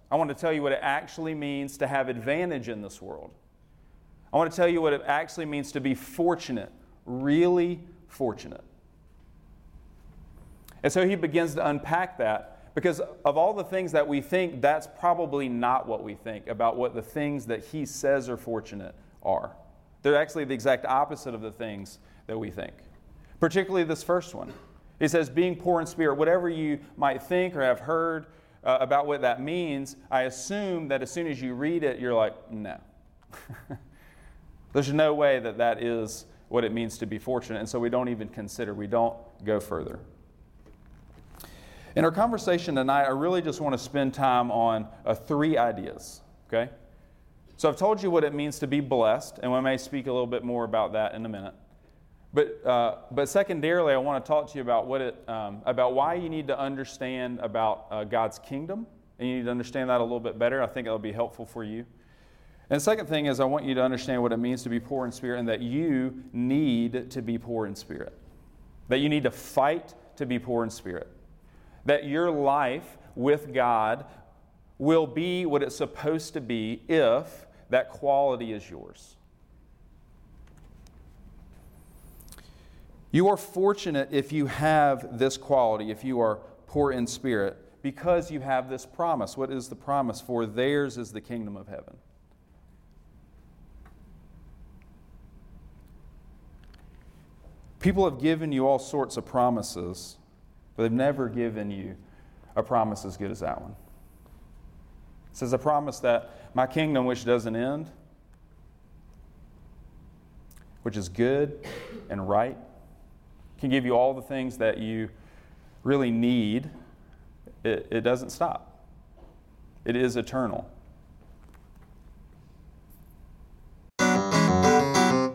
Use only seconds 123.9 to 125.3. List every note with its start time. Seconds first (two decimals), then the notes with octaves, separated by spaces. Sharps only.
123.99 F#3 B3 D4
124.15 G2
124.32 E3 G#3 C#4 E4
124.48 F#2
124.63 D3 G3 B3
124.80 C#3
124.94 F#3 B3 E4 G4
125.10 C3